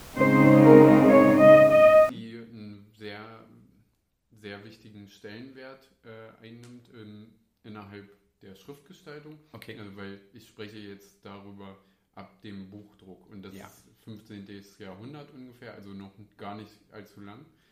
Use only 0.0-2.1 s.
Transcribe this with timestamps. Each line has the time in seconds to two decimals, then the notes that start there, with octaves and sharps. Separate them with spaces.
0.15 C#3 G#3 C4 D#4 C5
0.62 A#4
1.09 C#5
1.39 D#5
1.71 D#5